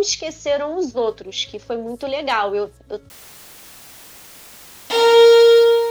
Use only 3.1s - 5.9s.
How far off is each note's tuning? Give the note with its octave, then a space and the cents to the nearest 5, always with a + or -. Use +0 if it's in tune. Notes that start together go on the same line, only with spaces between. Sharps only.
A#4 -5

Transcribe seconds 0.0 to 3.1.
esqueceram os outros, que foi muito legal. Eu, eu